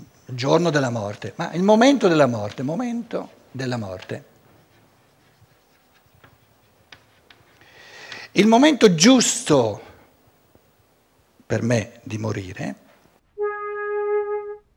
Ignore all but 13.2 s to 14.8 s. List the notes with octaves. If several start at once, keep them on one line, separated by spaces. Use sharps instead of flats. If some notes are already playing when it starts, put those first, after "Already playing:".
G#4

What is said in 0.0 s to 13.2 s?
giorno della morte, ma il momento della morte, momento della morte. Il momento giusto per me di morire,